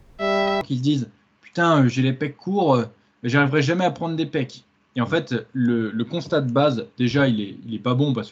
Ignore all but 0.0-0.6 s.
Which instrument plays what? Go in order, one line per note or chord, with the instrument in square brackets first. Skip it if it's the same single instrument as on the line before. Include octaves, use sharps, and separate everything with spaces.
[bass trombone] G3 [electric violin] E5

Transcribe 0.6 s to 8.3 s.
qui se disent Putain, euh, j'ai les pecs courts, j'arriverai jamais à prendre des pecs. Et en fait, le, constat de base, déjà, il est, il est pas bon parce